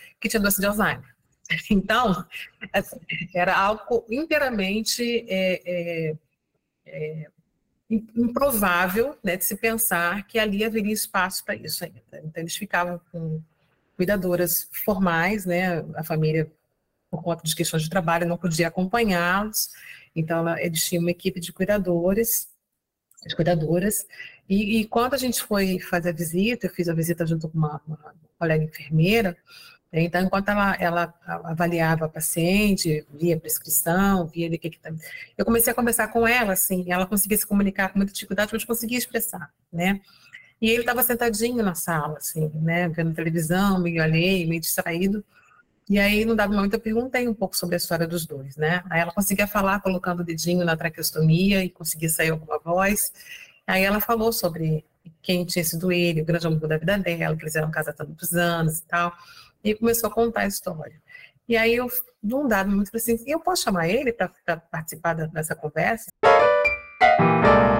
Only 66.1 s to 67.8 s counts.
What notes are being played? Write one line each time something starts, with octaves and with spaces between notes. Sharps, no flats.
A4 A#4 C#5 D#5 F5 B5
B4 D5
D7
D#5 F5 F#5 B6 C7
A#2 E3 G4
C2 A#2 G#3 A4 D5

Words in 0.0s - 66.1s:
que tinha doença de Alzheimer. Então, assim, era algo inteiramente é, é, é, improvável né, de se pensar que ali haveria espaço para isso ainda. Então, eles ficavam com cuidadoras formais, né, a família por conta de questões de trabalho, não podia acompanhá-los, então ela, eles tinham uma equipe de cuidadores, de cuidadoras, e, e, quando a gente foi fazer a visita, eu fiz a visita junto com uma, uma colega enfermeira, né, então, enquanto ela, ela, avaliava a paciente, via a prescrição, via o que que tá... Eu comecei a conversar com ela, assim, ela conseguia se comunicar com muita dificuldade, mas conseguia expressar, né? E ele estava sentadinho na sala, assim, né, vendo televisão, meio alheio, meio distraído, e aí, no dado momento, eu perguntei um pouco sobre a história dos dois, né? Aí ela conseguia falar colocando o dedinho na traqueostomia e conseguia sair alguma voz. Aí ela falou sobre quem tinha sido ele, o grande amor da vida dela, que eles eram casados há muitos anos e tal. E começou a contar a história. E aí eu, num dado falei assim, eu posso chamar ele para participar dessa conversa?